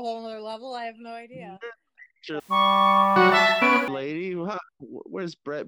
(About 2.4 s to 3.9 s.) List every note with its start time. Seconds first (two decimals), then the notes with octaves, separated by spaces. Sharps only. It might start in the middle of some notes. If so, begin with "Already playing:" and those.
2.50 G3 C#6
3.16 F#3 F#4
3.32 E5 A5
3.62 B3 C#4 D7